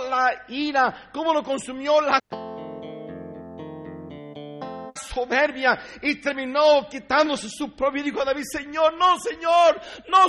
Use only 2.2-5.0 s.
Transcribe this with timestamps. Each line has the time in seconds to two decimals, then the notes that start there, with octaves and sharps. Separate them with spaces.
2.32 F2 A3 C4
2.58 D#3
2.83 D#3
3.09 F2
3.35 F2
3.59 D#3
3.85 F2
4.11 D3
4.36 D3
4.62 F2 A3 C4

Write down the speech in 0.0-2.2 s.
la ira, cómo lo consumió la